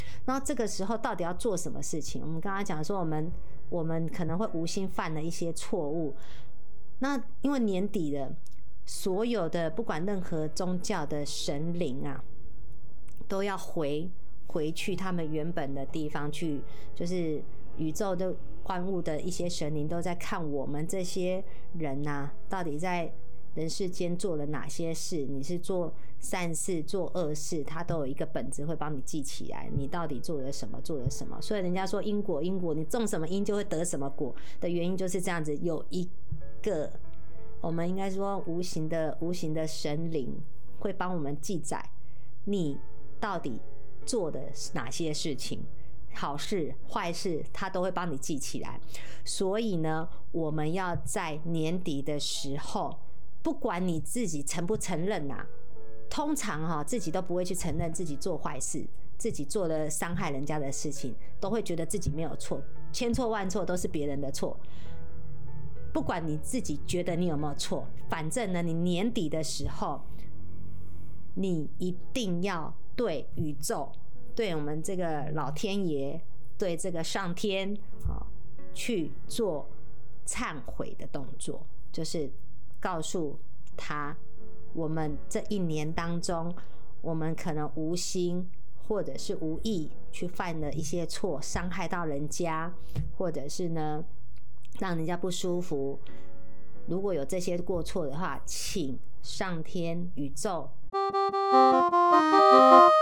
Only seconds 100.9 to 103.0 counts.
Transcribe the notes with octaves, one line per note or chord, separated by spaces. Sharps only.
G4
G4
G4
C4
F4
F4
D#4 D#5
G4
C4
F4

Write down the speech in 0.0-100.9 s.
然后这个时候到底要做什么事情？我们刚刚讲说，我们我们可能会无心犯了一些错误。那因为年底了，所有的不管任何宗教的神灵啊。都要回回去他们原本的地方去，就是宇宙的万物的一些神灵都在看我们这些人呐，到底在人世间做了哪些事，你是做善事、做恶事，它都有一个本子会帮你记起来，你到底做了什么，做了什么。所以人家说因果，因果，你种什么因就会得什么果的原因就是这样子，有一个我们应该说无形的、无形的神灵会帮我们记载你到底做的哪些事情。好事坏事，他都会帮你记起来。所以呢，我们要在年底的时候，不管你自己承不承认呐，通常哈自己都不会去承认自己做坏事，自己做了伤害人家的事情，都会觉得自己没有错，千错万错都是别人的错。不管你自己觉得你有没有错，反正呢，你年底的时候，你一定要对宇宙。对我们这个老天爷，对这个上天啊，去做忏悔的动作，就是告诉他，我们这一年当中，我们可能无心或者是无意去犯了一些错，伤害到人家，或者是呢让人家不舒服。如果有这些过错的话，请上天宇宙